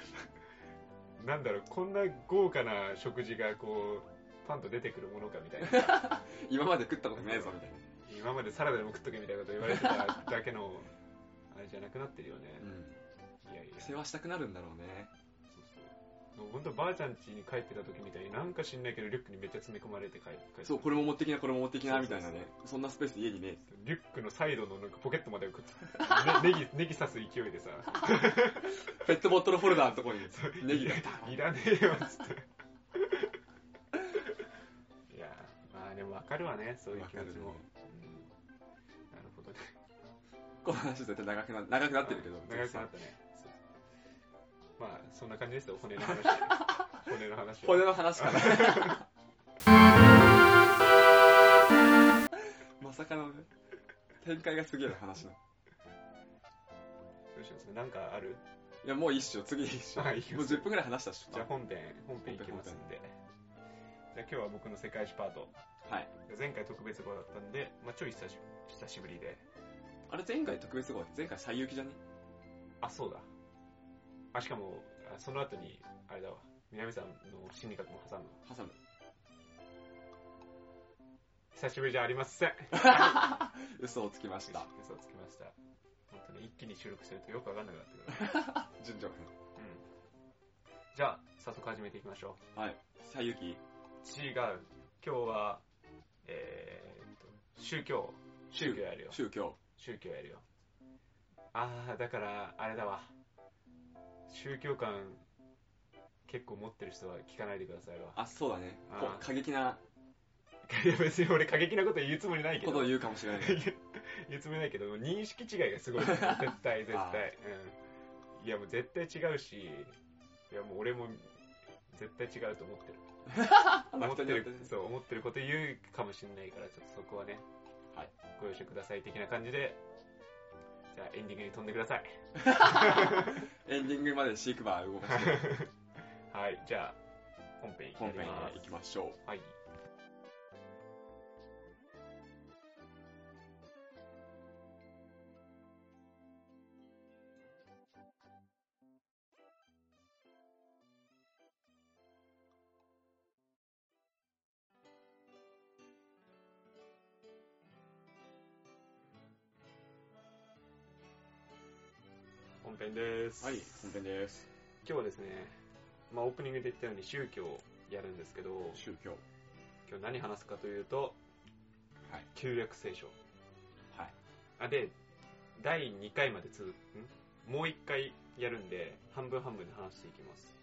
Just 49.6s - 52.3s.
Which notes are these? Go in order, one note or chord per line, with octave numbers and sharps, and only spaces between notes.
F#2 A3 G5 C6 C#6
F#2 A2 C4 A#4
F4 G4
G4 B4 E5
A#3 D4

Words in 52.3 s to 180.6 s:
まさかのね、展開がすげえな話の。どうしますなんかある？いや、もういいっしょ、次いいっしょ。もうはいいいよ10分くらい話したっしょ。じゃあ本編、本編いきますんで。じゃあ今日は僕の世界史パート。はい。前回特別号だったんで、まあちょい久し久しぶりで。あれ前回特別号だって前回最有機じゃね？あ、そうだ。あ、しかも、あその後に、あれだわ。南さんの心理学も挟むわ。挟む。久しぶりじゃありません。嘘をつきました。嘘をつきました。本当に一気に収録するとよくわかんなくなってくる。順調。うん。じゃあ、早速始めていきましょはい。さゆきう。違う。今日は、えーっと、宗教。宗教やるよ。宗教。宗教やるよ。あー、だから、あれだわ。宗教観、結構持ってる人は聞かないでくださいわ。あ、そうだね。過激ないや、別に俺過激なこと言うつもりないけど。ことを言うかもしれない。言うつもりないけど、認識違いがすごい。絶対、絶対。うん。いや、もう絶対違うし、いや、もう俺も絶対違うと思ってる。思ってる、そう、思ってること言うかもしれないから、ちょっとそこはね、はい。ご容赦ください的な感じで、じゃあエンディングに飛んでください。エンディングまでシークバー動かして、はい、じゃあ、本編本編行きましょう。はい。本編です。はい、本編です。今日はですね、まあオープニングで言ったように宗教をやるんですけど、宗教。今日何話すかというと、はい。旧約聖書。はい。あ、で、第2回まで続く、ん？もう1回やるんで、半分半分で話していきます。